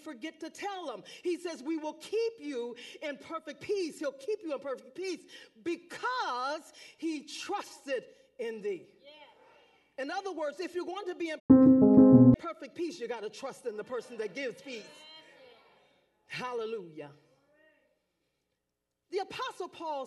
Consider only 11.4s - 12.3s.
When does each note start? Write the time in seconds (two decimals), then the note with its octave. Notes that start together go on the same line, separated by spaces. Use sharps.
11.50 C4
11.66 C4
11.81 G#3
11.97 C4
12.12 B2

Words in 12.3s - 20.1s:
perfect peace, you got to trust in the person that gives peace. Hallelujah. The Apostle Paul